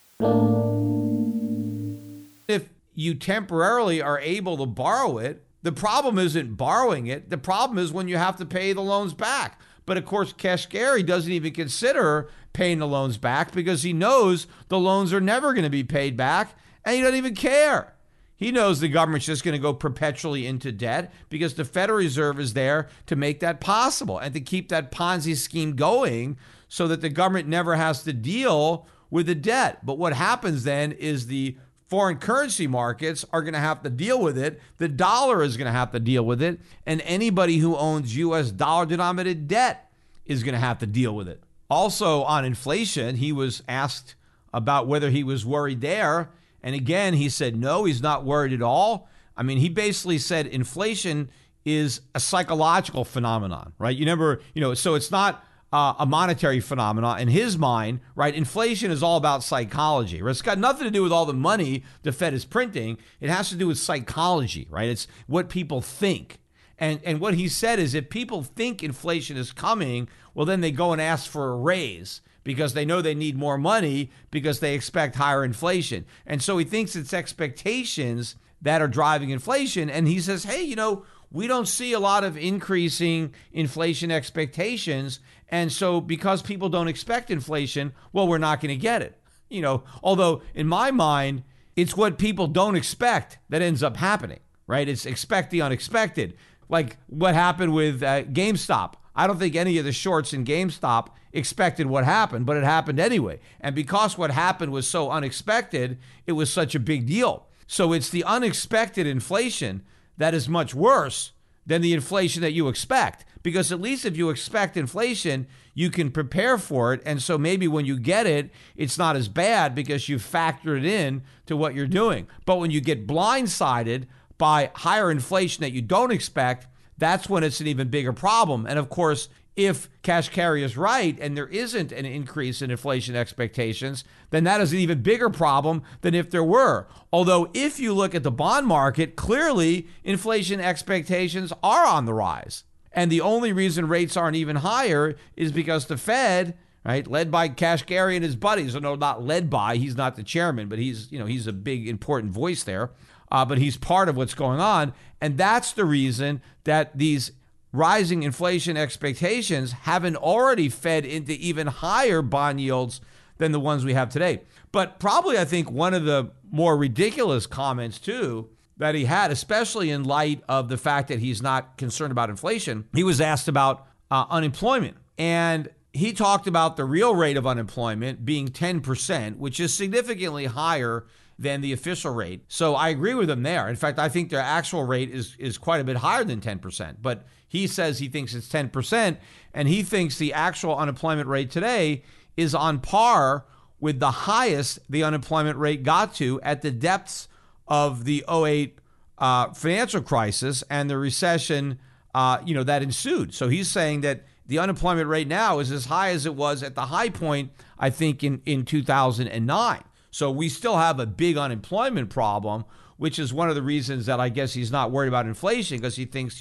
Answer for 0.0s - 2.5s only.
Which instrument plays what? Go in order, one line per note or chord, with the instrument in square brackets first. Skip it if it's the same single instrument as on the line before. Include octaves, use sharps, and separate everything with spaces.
[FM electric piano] A2 A3 A#3 D4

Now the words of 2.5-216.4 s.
if you temporarily are able to borrow it, the problem isn't borrowing it. The problem is when you have to pay the loans back. But of course, Kashkari doesn't even consider paying the loans back because he knows the loans are never going to be paid back and he doesn't even care. He knows the government's just going to go perpetually into debt because the Federal Reserve is there to make that possible and to keep that Ponzi scheme going so that the government never has to deal with the debt. But what happens then is the foreign currency markets are going to have to deal with it. The dollar is going to have to deal with it. And anybody who owns US dollar denominated debt is going to have to deal with it. Also, on inflation, he was asked about whether he was worried there. And again, he said, no, he's not worried at all. I mean, he basically said inflation is a psychological phenomenon, right? You never, you know, so it's not uh, a monetary phenomenon. In his mind, right, inflation is all about psychology. Right? It's got nothing to do with all the money the Fed is printing. It has to do with psychology, right? It's what people think. And, and what he said is if people think inflation is coming, well, then they go and ask for a raise because they know they need more money because they expect higher inflation. And so he thinks it's expectations that are driving inflation. And he says, hey, you know, we don't see a lot of increasing inflation expectations. And so, because people don't expect inflation, well, we're not going to get it. You know, although in my mind, it's what people don't expect that ends up happening, right? It's expect the unexpected. Like what happened with uh, GameStop. I don't think any of the shorts in GameStop expected what happened, but it happened anyway. And because what happened was so unexpected, it was such a big deal. So it's the unexpected inflation that is much worse than the inflation that you expect because at least if you expect inflation, you can prepare for it. And so maybe when you get it, it's not as bad because you factor it in to what you're doing. But when you get blindsided by higher inflation that you don't expect, that's when it's an even bigger problem. And of course, if Kashkari is right and there isn't an increase in inflation expectations, then that is an even bigger problem than if there were. Although, if you look at the bond market, clearly inflation expectations are on the rise. And the only reason rates aren't even higher is because the Fed, right, led by Kashkari and his buddies, or no, not led by, he's not the chairman, but he's, you know, he's a big important voice there. Uh, but he's part of what's going on. And that's the reason that these rising inflation expectations haven't already fed into even higher bond yields than the ones we have today. But probably, I think, one of the more ridiculous comments, too, that he had, especially in light of the fact that he's not concerned about inflation, he was asked about uh, unemployment. And he talked about the real rate of unemployment being 10%, which is significantly higher than the official rate. So I agree with him there. In fact, I think their actual rate is is quite a bit higher than 10%. But he says he thinks it's 10%, and he thinks the actual unemployment rate today is on par with the highest the unemployment rate got to at the depths of the 08 uh, financial crisis and the recession, uh, you know, that ensued. So he's saying that the unemployment rate now is as high as it was at the high point, I think, in, in 2009. So we still have a big unemployment problem, which is one of the reasons that I guess he's not worried about inflation because he thinks